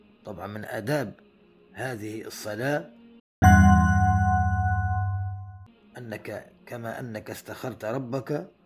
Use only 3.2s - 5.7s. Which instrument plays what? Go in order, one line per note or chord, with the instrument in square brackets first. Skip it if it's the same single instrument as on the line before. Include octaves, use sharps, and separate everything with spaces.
[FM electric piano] E2 G2 F#5 C6 F#6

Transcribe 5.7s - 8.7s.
أنك كما أنك استخرت ربك